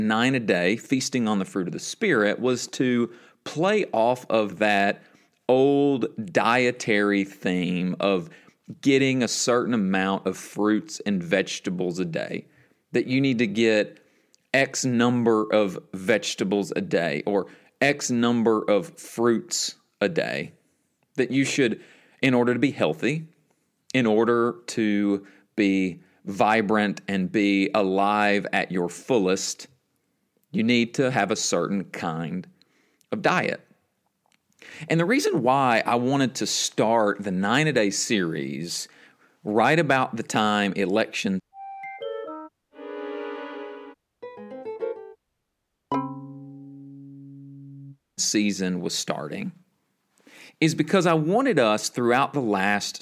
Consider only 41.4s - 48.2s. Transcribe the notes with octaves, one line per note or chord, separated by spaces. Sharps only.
G5
C7
A4 A#4 C#5 G7
D#4 D#5 E6
C#4 D4 G#4 A#4 B4
B4
G#3
D#3 C4
A4
E4 F#4 A4 A#4 C5
G4
C#3 C4 B5